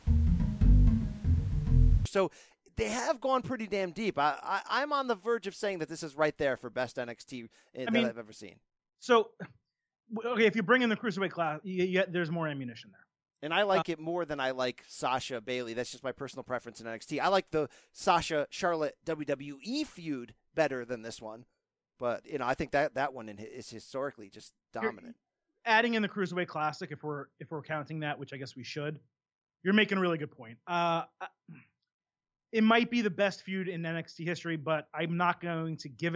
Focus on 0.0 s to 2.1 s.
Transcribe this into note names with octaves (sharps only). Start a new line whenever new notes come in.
D#2
F3
G#3
G1
A3
G#3
E2
F#2
D3
E1
G2